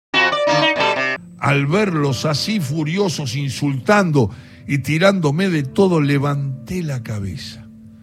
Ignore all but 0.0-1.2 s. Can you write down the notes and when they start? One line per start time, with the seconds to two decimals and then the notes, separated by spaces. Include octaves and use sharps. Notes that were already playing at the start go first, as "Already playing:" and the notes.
0.14 F2 F3 F#4
0.32 D5
0.47 D3 A#3 D#4
0.62 D#4
0.76 B2 G3 A4
0.96 C3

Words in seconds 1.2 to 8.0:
al verlos así furiosos, insultando y tirándome de todo, levanté la cabeza,